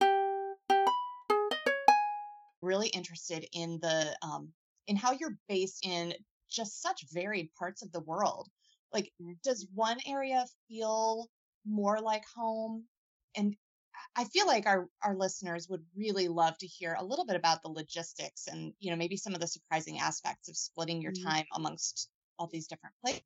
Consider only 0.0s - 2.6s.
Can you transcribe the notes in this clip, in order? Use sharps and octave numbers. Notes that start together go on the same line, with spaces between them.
G4
G4
B5
G#4
D#5
C#5
G#5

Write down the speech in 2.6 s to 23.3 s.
really interested in the um, in how you're based in just such varied parts of the world. Like, mm. does one area feel more like home? And I feel like our our listeners would really love to hear a little bit about the logistics and you know maybe some of the surprising aspects of splitting your mm-hmm. time amongst all these different places.